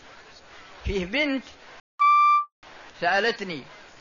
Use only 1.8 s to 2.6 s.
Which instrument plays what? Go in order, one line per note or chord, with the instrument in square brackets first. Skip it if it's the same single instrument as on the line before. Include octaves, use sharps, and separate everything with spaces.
[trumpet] D6